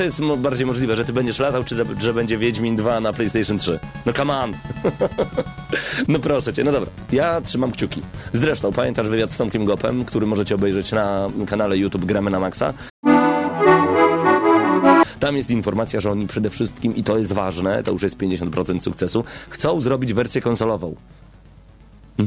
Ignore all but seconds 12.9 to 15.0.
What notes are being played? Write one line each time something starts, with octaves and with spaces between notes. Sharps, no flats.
E3 B3 D4
E3
F#2
E3
G#4
E3 D4 F#4
F#2
E3 E4 G#4
E3
A2 D4 F#4
A2 E4 G#4
A2 G#4
F#3 D4 F#4
F#3 C#4 E4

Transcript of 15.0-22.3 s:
Tam jest informacja, że oni przede wszystkim, i to jest ważne, to już jest 50% sukcesu, chcą zrobić wersję konsolową.